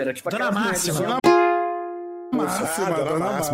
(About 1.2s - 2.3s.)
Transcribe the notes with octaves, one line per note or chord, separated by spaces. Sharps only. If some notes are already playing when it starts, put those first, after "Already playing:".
F4 G#4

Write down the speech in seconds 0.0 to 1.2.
Era tipo Dona Máxima. A Dona.